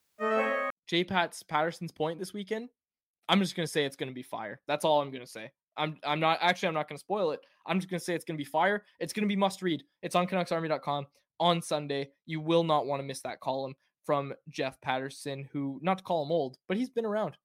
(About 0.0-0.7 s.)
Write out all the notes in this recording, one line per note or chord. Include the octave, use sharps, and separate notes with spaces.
A3 D#5
E5
C4 C#5 D#5
C4